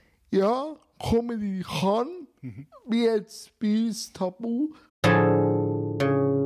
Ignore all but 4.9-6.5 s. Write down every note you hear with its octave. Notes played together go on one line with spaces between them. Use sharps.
A2 D3 F3 G#4 A4 A5
C#3